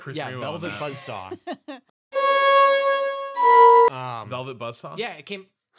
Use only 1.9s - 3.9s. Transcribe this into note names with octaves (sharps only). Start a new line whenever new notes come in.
C#5
A#4 B5